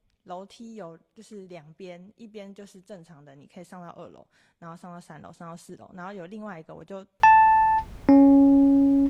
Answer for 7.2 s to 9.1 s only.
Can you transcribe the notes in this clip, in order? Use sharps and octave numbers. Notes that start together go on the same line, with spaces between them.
A5
C#4